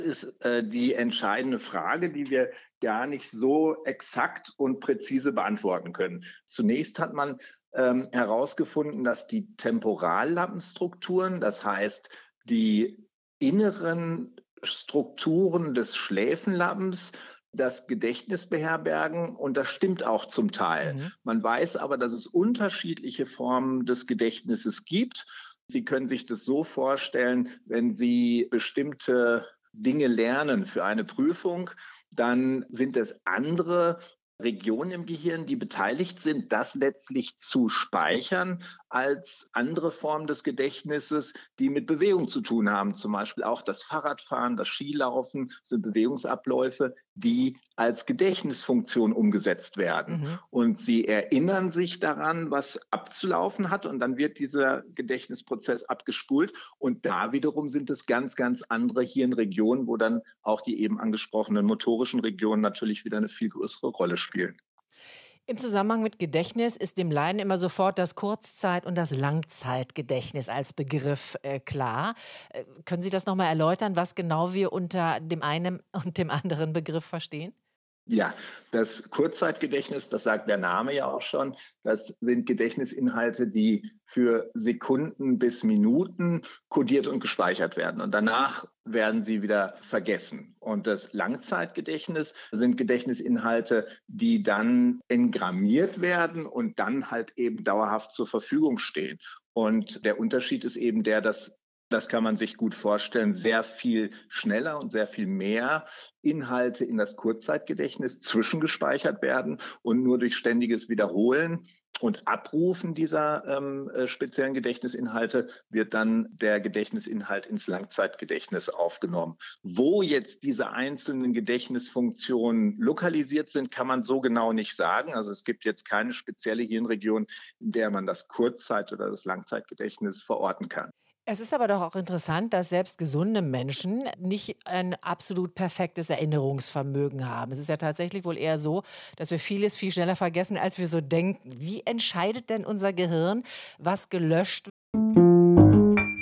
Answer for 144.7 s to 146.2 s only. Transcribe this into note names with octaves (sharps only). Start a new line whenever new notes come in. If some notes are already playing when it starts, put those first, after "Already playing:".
A3
F3
G#1
G#3
D7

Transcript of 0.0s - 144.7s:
ist äh, die entscheidende Frage, die wir gar nicht so exakt und präzise beantworten können. Zunächst hat man ähm, herausgefunden, dass die Temporallappenstrukturen, das heißt die inneren Strukturen des Schläfenlappens, das Gedächtnis beherbergen und das stimmt auch zum Teil. Mhm. Man weiß aber, dass es unterschiedliche Formen des Gedächtnisses gibt. Sie können sich das so vorstellen, wenn Sie bestimmte Dinge lernen für eine Prüfung, dann sind es andere Regionen im Gehirn, die beteiligt sind, das letztlich zu speichern als andere Formen des Gedächtnisses, die mit Bewegung zu tun haben. Zum Beispiel auch das Fahrradfahren, das Skilaufen sind Bewegungsabläufe, die als Gedächtnisfunktion umgesetzt werden. Mhm. Und sie erinnern sich daran, was abzulaufen hat und dann wird dieser Gedächtnisprozess abgespult. Und da wiederum sind es ganz, ganz andere Hirnregionen, wo dann auch die eben angesprochenen motorischen Regionen natürlich wieder eine viel größere Rolle spielen spielen. Im Zusammenhang mit Gedächtnis ist dem Laien immer sofort das Kurzzeit- und das Langzeitgedächtnis als Begriff äh, klar. Äh, können Sie das nochmal erläutern, was genau wir unter dem einen und dem anderen Begriff verstehen? Ja, das Kurzzeitgedächtnis, das sagt der Name ja auch schon, das sind Gedächtnisinhalte, die für Sekunden bis Minuten kodiert und gespeichert werden. Und danach werden sie wieder vergessen. Und das Langzeitgedächtnis sind Gedächtnisinhalte, die dann engrammiert werden und dann halt eben dauerhaft zur Verfügung stehen. Und der Unterschied ist eben der, dass das kann man sich gut vorstellen, sehr viel schneller und sehr viel mehr Inhalte in das Kurzzeitgedächtnis zwischengespeichert werden und nur durch ständiges Wiederholen und Abrufen dieser ähm, äh, speziellen Gedächtnisinhalte wird dann der Gedächtnisinhalt ins Langzeitgedächtnis aufgenommen. Wo jetzt diese einzelnen Gedächtnisfunktionen lokalisiert sind, kann man so genau nicht sagen. Also es gibt jetzt keine spezielle Hirnregion, in der man das Kurzzeit- oder das Langzeitgedächtnis verorten kann. Es ist aber doch auch interessant, dass selbst gesunde Menschen nicht ein absolut perfektes Erinnerungsvermögen haben. Es ist ja tatsächlich wohl eher so, dass wir vieles viel schneller vergessen, als wir so denken. Wie entscheidet denn unser Gehirn, was gelöscht